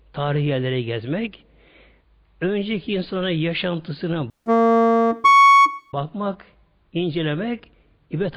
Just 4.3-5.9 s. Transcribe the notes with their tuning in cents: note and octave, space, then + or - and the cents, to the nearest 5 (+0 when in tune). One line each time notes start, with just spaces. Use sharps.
A#3 -30
C#6 +5